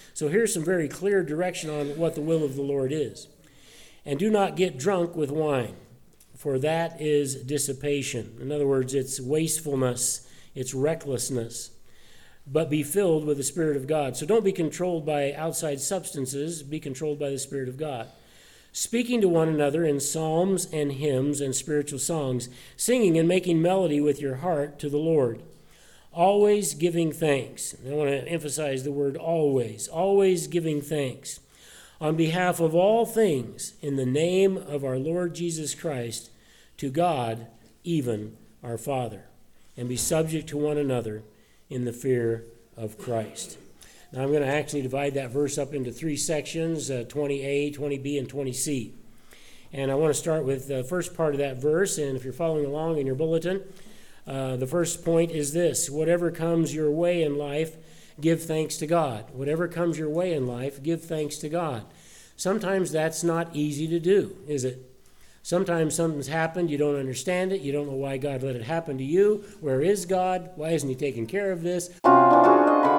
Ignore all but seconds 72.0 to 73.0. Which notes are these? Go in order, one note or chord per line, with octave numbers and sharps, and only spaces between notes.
C3 C#4 F4 F#4
E3 D4
F4 F#4 G#4
D#5
D3 B5